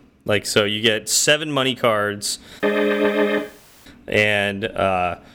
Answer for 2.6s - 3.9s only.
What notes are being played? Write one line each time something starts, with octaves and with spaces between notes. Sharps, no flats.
G#3 D4 G#4 C5 D5 D#5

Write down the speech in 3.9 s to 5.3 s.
and uh,